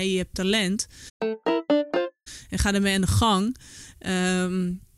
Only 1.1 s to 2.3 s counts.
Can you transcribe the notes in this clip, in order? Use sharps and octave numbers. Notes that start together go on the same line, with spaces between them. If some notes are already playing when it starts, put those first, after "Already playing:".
A3
E4 A#4
D4
F4 C5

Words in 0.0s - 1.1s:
hey, je hebt talent